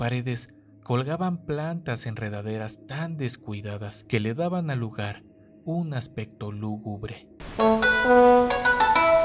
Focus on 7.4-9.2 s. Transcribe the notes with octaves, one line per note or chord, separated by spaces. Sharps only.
A3 C#5
B4
B3
C#5
B4
A4
E4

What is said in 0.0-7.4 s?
paredes colgaban plantas enredaderas tan descuidadas que le daban al lugar un aspecto lúgubre.